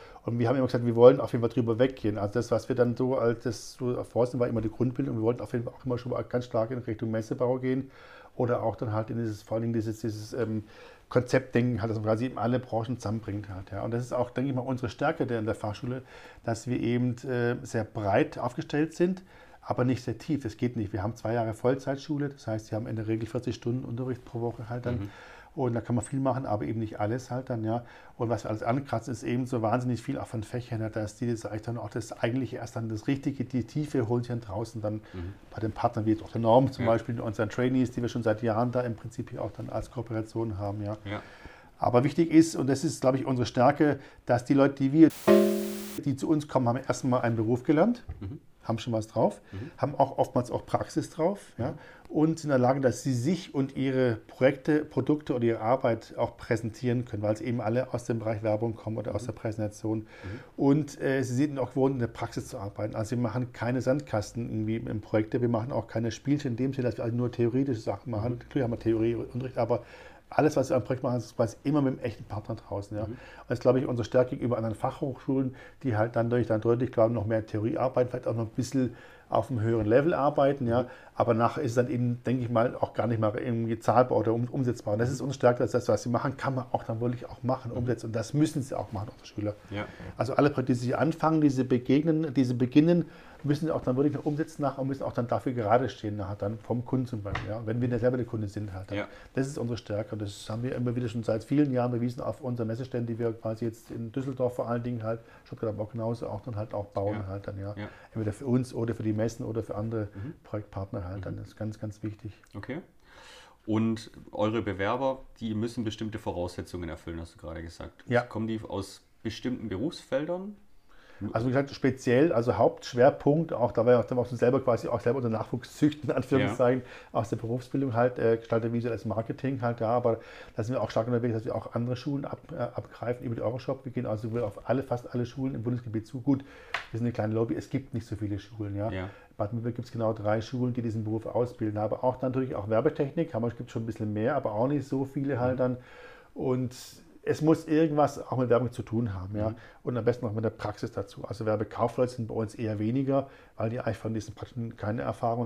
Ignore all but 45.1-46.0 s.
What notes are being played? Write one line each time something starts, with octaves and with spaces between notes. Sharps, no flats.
G#3 F4 G4 C#5 D#5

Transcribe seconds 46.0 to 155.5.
die zu uns kommen, haben erstmal einen Beruf gelernt. Mhm haben schon was drauf, mhm. haben auch oftmals auch Praxis drauf ja, und sind in der Lage, dass sie sich und ihre Projekte, Produkte oder ihre Arbeit auch präsentieren können, weil sie eben alle aus dem Bereich Werbung kommen oder aus mhm. der Präsentation. Mhm. Und äh, sie sind auch gewohnt, in der Praxis zu arbeiten. Also wir machen keine Sandkasten irgendwie im Projekte, wir machen auch keine Spielchen in dem Sinne, dass wir also nur theoretische Sachen machen. Mhm. Natürlich haben wir Theorieunterricht, aber alles, was wir am Projekt machen, ist quasi immer mit einem echten Partner draußen. Ja. Mhm. Und das ist, glaube ich, unsere Stärke gegenüber anderen Fachhochschulen, die halt dann durch dann deutlich, glaube ich, noch mehr Theorie arbeiten, vielleicht auch noch ein bisschen auf einem höheren Level arbeiten, ja. Aber nachher ist es dann eben, denke ich mal, auch gar nicht mal irgendwie zahlbar oder um, umsetzbar. Und das ist unsere Stärke, dass das, was sie machen, kann man auch dann wirklich auch machen, umsetzen. Und das müssen sie auch machen, unsere Schüler. Ja. Also alle, die sich anfangen, diese begegnen, diese beginnen, müssen auch dann wirklich umsetzen nachher und müssen auch dann dafür gerade stehen nachher dann vom Kunden zum Beispiel. Ja. Wenn wir nicht selber der Kunde sind halt. Ja. Das ist unsere Stärke. Und das haben wir immer wieder schon seit vielen Jahren bewiesen auf unseren Messeständen, die wir quasi jetzt in Düsseldorf vor allen Dingen halt, Stuttgart aber auch genauso auch dann halt auch bauen halt dann, ja. Entweder für uns oder für die Messen oder für andere mhm. Projektpartner halt. Mhm. Dann das ist ganz, ganz wichtig. Okay. Und eure Bewerber, die müssen bestimmte Voraussetzungen erfüllen, hast du gerade gesagt. Ja. Kommen die aus bestimmten Berufsfeldern? Also wie gesagt, speziell, also Hauptschwerpunkt, auch da wir auch, auch selber quasi auch selber unter Nachwuchs züchten, Anführungszeichen, ja. aus der Berufsbildung halt, äh, gestaltet visuelles Marketing halt, ja, aber da sind wir auch stark unterwegs, dass wir auch andere Schulen ab, äh, abgreifen über die Euroshop. Wir gehen also auf alle, fast alle Schulen im Bundesgebiet zu. Gut, wir sind eine kleine Lobby, es gibt nicht so viele Schulen, ja. ja. Baden-Württemberg gibt es genau drei Schulen, die diesen Beruf ausbilden, aber auch natürlich auch Werbetechnik, Hamburg gibt es schon ein bisschen mehr, aber auch nicht so viele halt mhm. dann. Und es muss irgendwas auch mit Werbung zu tun haben, ja. Mhm. Und am besten auch mit der Praxis dazu. Also Werbekaufleute sind bei uns eher weniger, weil die eigentlich von diesen Praxisen keine Erfahrung